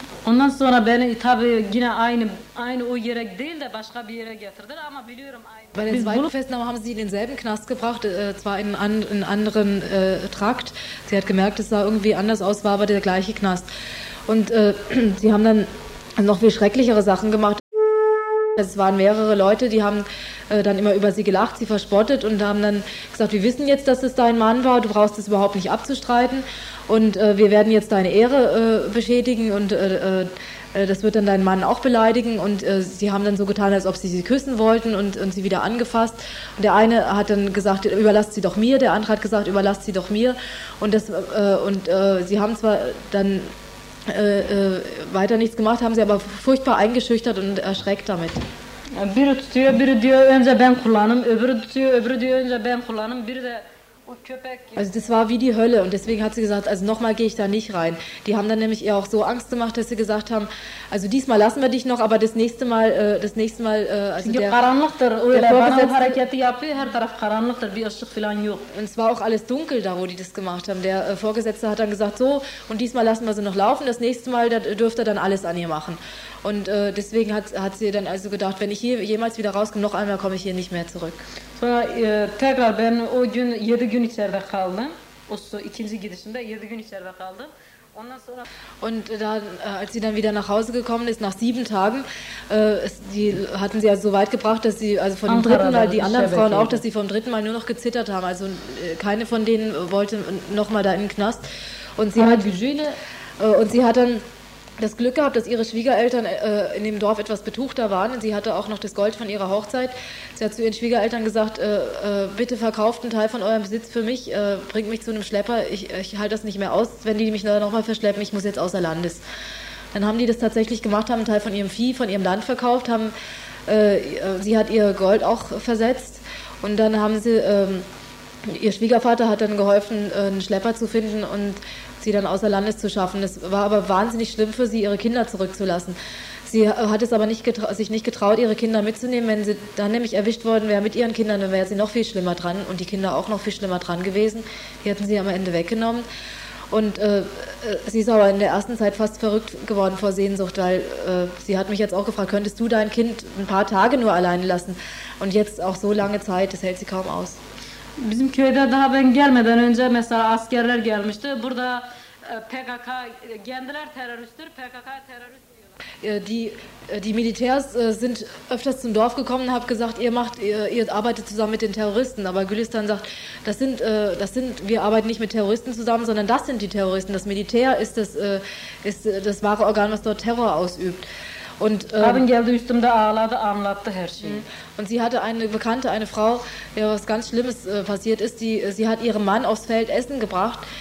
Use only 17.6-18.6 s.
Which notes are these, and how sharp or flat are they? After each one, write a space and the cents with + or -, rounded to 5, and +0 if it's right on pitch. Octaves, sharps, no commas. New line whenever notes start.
A4 -30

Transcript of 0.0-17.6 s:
Ondan sonra beni tabii yine aynı aynı o yere değil de başka bir yere getirdiler ama biliyorum aynı. Bei den zweiten Festnahme haben sie in denselben Knast gebracht, äh, zwar in einen an, in einen anderen äh, Trakt. Sie hat gemerkt, es sah irgendwie anders aus, war aber der gleiche Knast. Und äh, sie haben dann noch viel schrecklichere Sachen gemacht.